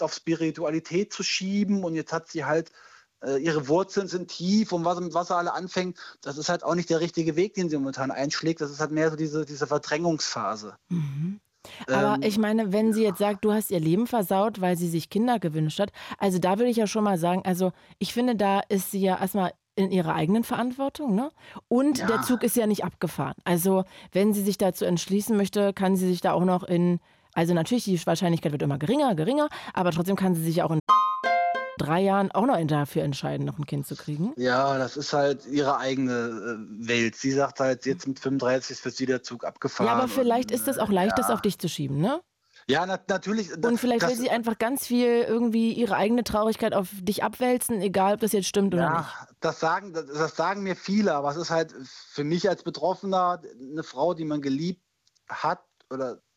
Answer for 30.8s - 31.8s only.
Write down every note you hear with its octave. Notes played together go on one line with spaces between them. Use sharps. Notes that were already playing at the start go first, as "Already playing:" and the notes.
C6 D#6
C5 F5
C5